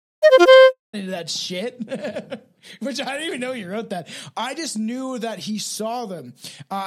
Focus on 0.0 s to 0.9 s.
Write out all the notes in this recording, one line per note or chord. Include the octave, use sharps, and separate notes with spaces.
D#5
C5
F4
C5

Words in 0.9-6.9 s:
into that shit. Which I didn't even know you wrote that. I just knew that he saw them. Uh,